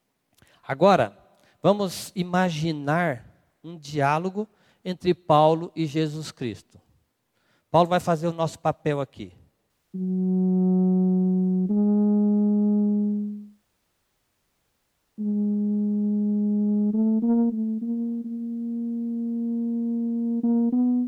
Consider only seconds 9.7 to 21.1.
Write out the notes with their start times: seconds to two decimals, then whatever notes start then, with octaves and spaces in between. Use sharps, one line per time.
9.95 F#3
11.69 G#3
15.19 G#3
16.93 A3
17.22 A#3
17.52 A3
17.81 A#3
18.25 A#3
20.43 A#3
20.72 B3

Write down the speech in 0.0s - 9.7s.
Agora, vamos imaginar um diálogo entre Paulo e Jesus Cristo. Paulo vai fazer o nosso papel aqui,